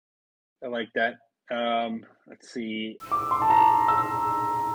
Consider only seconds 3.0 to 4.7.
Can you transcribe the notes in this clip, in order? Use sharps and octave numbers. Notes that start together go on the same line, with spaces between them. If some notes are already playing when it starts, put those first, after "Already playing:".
Already playing: E6
D6
C6
A5
A#5
E6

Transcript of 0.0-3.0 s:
I like that. Um, let's see